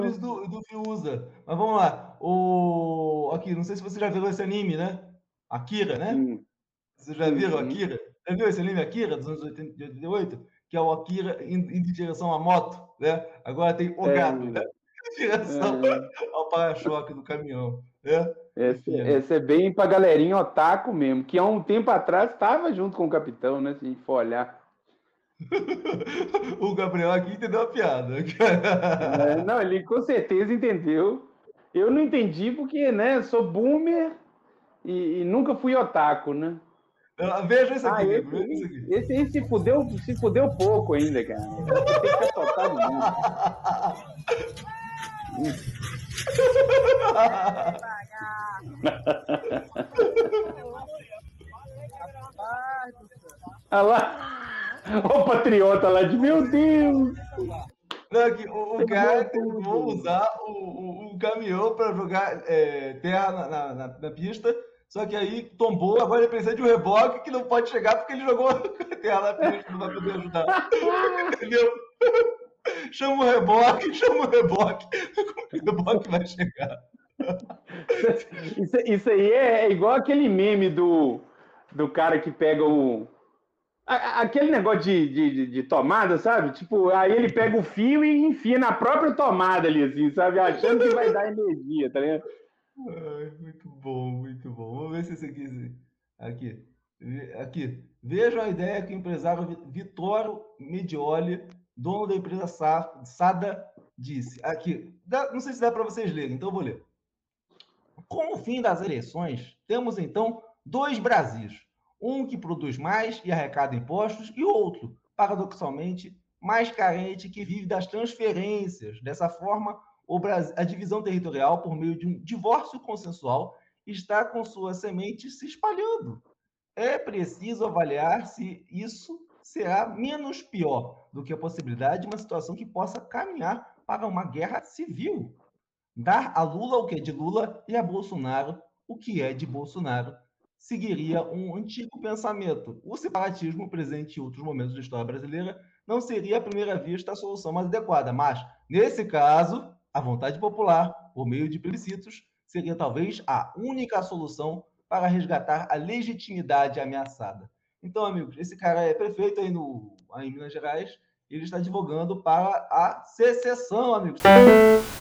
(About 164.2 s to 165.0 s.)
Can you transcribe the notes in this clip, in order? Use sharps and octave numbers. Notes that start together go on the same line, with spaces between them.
G3
B3
A3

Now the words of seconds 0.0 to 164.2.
do, do, do Fiuza. Mas vamos lá. O... Aqui, não sei se você já viu esse anime, né? Akira, né? Hum, Vocês já viram Uhum. Akira? Já viu esse anime Akira, dos anos 80 de 88? Que é o Akira indo indo em direção à moto, né? Agora tem o É. gato, né? Em direção é, ao para-choque do caminhão, né? esse, Enfim, esse é bem pra galerinha otaku mesmo, que há um tempo atrás estava junto com o capitão, né? Se a gente for olhar. O Gabriel aqui entendeu a piada. É, não, ele com certeza entendeu. Eu não entendi porque, né? Sou boomer e, e nunca fui otaku, né? Veja isso aqui, Ah, esse, veja isso aqui. esse aí se fudeu, se fudeu pouco ainda, cara. Tem que. Olha lá. O patriota lá de meu Deus. Não, aqui, o, o cara tentou usar o, o, o caminhão para jogar é, terra na, na, na- pista, só que aí tombou, agora ele precisa de um reboque que não pode chegar porque ele jogou terra na pista, não vai poder ajudar. Entendeu? Chama o reboque, chama o reboque, o reboque vai chegar. Isso, isso aí é igual aquele meme do, do cara que pega o. a- Aquele negócio de, de, de- tomada, sabe? Tipo, aí ele pega o fio e enfia na própria tomada ali, assim, sabe? Achando que vai dar energia, tá ligado? Ai, muito bom, muito bom. Vamos ver se esse aqui. Aqui. Aqui. Vejam a ideia que o empresário Vi- Vittorio Medioli, dono da empresa Sa- Sada, disse. Aqui. Não sei se dá para vocês lerem, então eu vou ler. Com o fim das eleições, temos então dois Brasis. Um que produz mais e arrecada impostos, e outro, paradoxalmente, mais carente que vive das transferências. Dessa forma, Brasil, a divisão territorial, por meio de um divórcio consensual, está com sua semente se espalhando. É preciso avaliar se isso será menos pior do que a possibilidade de uma situação que possa caminhar para uma guerra civil. Dar a Lula o que é de Lula e a Bolsonaro o que é de Bolsonaro seguiria um antigo pensamento. O separatismo presente em outros momentos da história brasileira não seria à primeira vista a solução mais adequada, mas, nesse caso, a vontade popular, por meio de plebiscitos, seria talvez a única solução para resgatar a legitimidade ameaçada. Então, amigos, esse cara é prefeito aí, no, aí em Minas Gerais, e ele está advogando para a secessão, amigos.